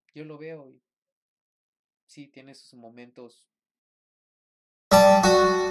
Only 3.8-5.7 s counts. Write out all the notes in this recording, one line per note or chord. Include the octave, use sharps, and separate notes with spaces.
G3 A5
F#4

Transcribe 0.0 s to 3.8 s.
yo lo veo y sí, tiene sus momentos